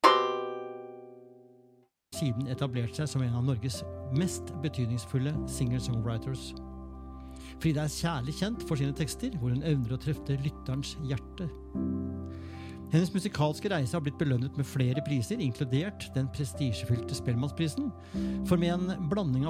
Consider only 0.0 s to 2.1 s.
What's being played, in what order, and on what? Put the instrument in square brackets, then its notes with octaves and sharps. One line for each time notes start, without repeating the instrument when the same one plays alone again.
[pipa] B2 C4 G4 C6